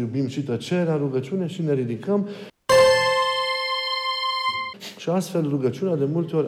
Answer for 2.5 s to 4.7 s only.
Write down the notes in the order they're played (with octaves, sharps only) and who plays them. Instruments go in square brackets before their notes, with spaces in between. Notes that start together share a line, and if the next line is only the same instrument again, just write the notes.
[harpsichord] C5 A5 [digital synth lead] C6